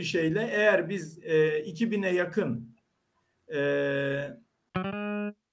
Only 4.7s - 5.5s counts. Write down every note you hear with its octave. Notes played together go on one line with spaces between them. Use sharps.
F#3
G3
G#3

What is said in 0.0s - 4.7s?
bir şeyle eğer biz e, 2000'e yakın e,